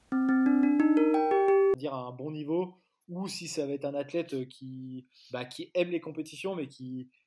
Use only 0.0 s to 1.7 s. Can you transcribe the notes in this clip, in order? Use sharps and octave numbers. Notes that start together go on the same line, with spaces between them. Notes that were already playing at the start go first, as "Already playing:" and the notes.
C4
C4
D4
D4
D#4
A#4
G5
G4
G4